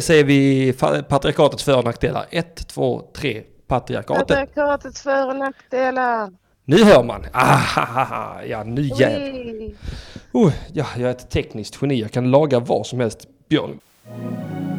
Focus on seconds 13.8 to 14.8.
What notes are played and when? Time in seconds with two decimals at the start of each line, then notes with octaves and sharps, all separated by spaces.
14.03 A#2 F3 G#3 B3 D#5
14.32 G#2 D#3 F#3 C#4 F#5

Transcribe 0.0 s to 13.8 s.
säger vi patriarkatets för och nackdelar. Ett, två, tre. Patriarkatet. Patriarkatets för och nackdelar. Nu hör man. Ah, ja, nu jävlar. Oh, ja, jag är ett tekniskt geni. Jag kan laga vad som helst. Björn